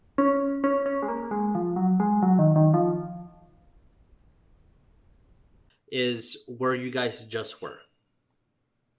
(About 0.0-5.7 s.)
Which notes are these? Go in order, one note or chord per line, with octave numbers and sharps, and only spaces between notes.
C#4
C#4
C#4
G#3
A#3
G#3
F3
F#3
G#3
F#3
D#3
D#3
F3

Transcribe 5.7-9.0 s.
is where you guys just were.